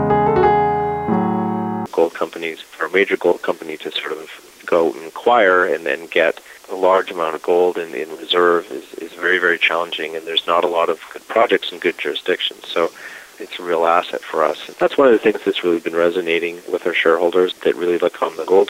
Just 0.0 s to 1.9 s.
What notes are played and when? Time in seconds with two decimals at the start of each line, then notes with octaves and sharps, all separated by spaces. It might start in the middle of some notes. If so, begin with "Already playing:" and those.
Already playing: E2 C#3 G#3
0.10 G#4
0.26 A4
0.36 F#4
0.43 G#4
1.08 A2 F#3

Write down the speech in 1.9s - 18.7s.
gold companies, for a major gold company to sort of go and acquire and then get a large amount of gold in, in reserve is, is very, very challenging, and there's not a lot of good projects in good jurisdictions. So it's a real asset for us. That's one of the things that's really been resonating with our shareholders that really look on the gold